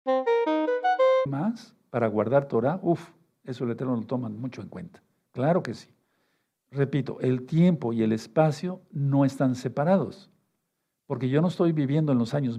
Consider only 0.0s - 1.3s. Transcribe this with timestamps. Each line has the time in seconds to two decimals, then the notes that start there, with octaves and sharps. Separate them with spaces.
0.08 C4
0.27 A#4
0.46 D#4
0.67 B4
0.84 F#5
1.00 C5